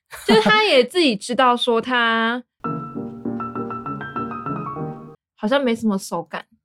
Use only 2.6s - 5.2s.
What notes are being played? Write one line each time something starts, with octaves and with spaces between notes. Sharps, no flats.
C#3 E3 A#3 E6
A#2 G3 A#3
A#2 G3 A#3
E6
A#2 G3 A#3 E6
E6
C#3 G#3 E6
G6
A#2 G3 A#3 E6
D#6
C#3 E3 G#3 E6
D#6
C#6
D#3 G3 A#3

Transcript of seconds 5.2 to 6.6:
好像没什么手感。